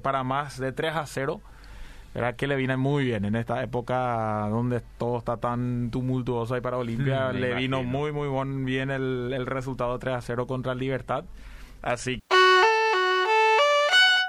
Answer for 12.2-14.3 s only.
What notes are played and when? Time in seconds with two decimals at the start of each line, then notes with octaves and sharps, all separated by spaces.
12.31 F#4
12.62 A4
12.94 F#4
13.27 A4
13.58 D5
13.90 F#5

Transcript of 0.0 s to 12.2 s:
para más de 3 a 0 Era que le viene muy bien en esta época donde todo está tan tumultuoso y para Olimpia. Le vino muy muy bien el, el resultado 3 a 0 contra Libertad. Así